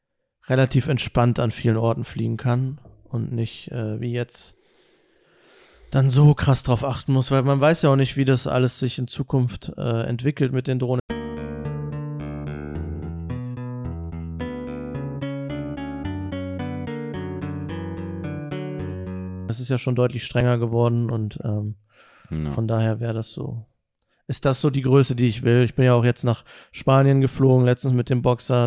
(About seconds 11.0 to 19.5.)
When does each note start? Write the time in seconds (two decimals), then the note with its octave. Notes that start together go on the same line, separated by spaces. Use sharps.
11.10 D2 A#3
11.37 D2
11.65 D3
11.92 D3
12.20 D2
12.47 D2
12.75 E2
13.02 E2
13.30 B2
13.57 B2
13.85 E2
14.12 E2
14.40 D2 B3
14.67 D2
14.95 C#3
15.21 C#3 C#4
15.50 D2 D4
15.77 D2 C#4
16.04 F#2 D4
16.32 F#2 C#4
16.59 D3 B3
16.87 D3 A#3
17.14 F#2 F#3
17.42 F#2 D3
17.69 F#2 E3
17.97 F#2
18.24 D3
18.51 D3 F#3
18.79 F#2
19.07 F#2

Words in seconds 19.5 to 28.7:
Es ist ja schon deutlich strenger geworden und ähm, ja. Von daher wäre das so. Ist das so die Größe, die ich will? Ich bin ja auch jetzt nach Spanien geflogen, letztens mit dem Boxer.